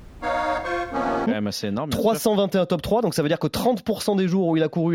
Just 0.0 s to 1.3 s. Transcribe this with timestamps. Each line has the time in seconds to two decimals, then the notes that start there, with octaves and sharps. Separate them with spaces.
0.22 B3 D#4 C#5 F5
0.64 F4 C5 C#6
0.93 C3 D#3 F3 A#3 B3 C#4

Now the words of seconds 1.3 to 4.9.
quand même assez énorme. bien sûr. 321 top 3, donc ça veut dire que 30% des jours où il a couru,